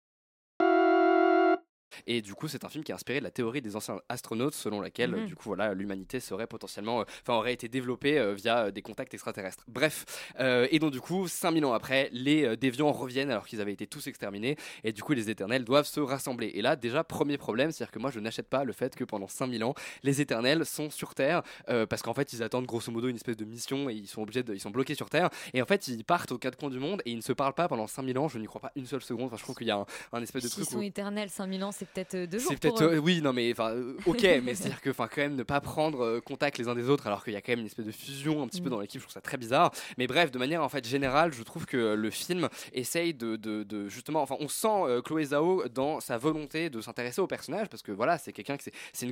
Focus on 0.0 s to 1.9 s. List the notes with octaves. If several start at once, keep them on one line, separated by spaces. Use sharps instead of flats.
E4 F#4 F5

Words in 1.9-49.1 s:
Et du coup, c'est un film qui est inspiré de la théorie des anciens astronautes, selon laquelle, Mhm. euh, du coup, voilà, l'humanité serait potentiellement, euh, enfin, aurait été développée via des contacts extraterrestres. Bref. Euh, et donc, du coup, 5000 ans après, les déviants reviennent alors qu'ils avaient été tous exterminés. Et du coup, les éternels doivent se rassembler. Et là, déjà, premier problème, c'est-à-dire que moi, je n'achète pas le fait que pendant 5000 ans, les éternels sont sur Terre, euh, parce qu'en fait, ils attendent grosso modo une espèce de mission et ils sont obligés de, ils sont bloqués sur Terre. Et en fait, fait, ils partent aux quatre coins du monde et ils ne se parlent pas pendant 5000 ans. Je n'y crois pas une seule seconde. Enfin, je trouve qu'il y a un, un espèce de S'ils truc. sont où- éternels, 5000 ans, c'est peut-être euh, deux jours. c'est peut-être euh, oui non mais enfin euh, ok mais c'est à dire que enfin quand même ne pas prendre contact les uns des autres alors qu'il y a quand même une espèce de fusion un petit peu Mm. dans l'équipe je trouve ça très bizarre mais bref de manière en fait générale je trouve que le film essaye de, de, de- justement enfin on sent euh, Chloé Zhao dans sa volonté de s'intéresser au personnage parce que voilà c'est quelqu'un qui c'est une